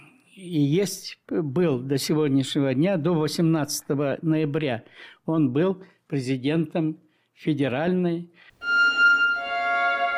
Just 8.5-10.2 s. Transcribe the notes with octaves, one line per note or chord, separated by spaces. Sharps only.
F6
C#5 F5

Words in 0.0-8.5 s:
и есть, был до сегодняшнего дня, до 18 ноября, он был президентом федеральной